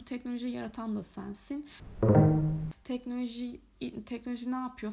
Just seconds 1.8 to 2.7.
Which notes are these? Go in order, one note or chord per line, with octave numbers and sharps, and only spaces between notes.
A2
G#2
D#3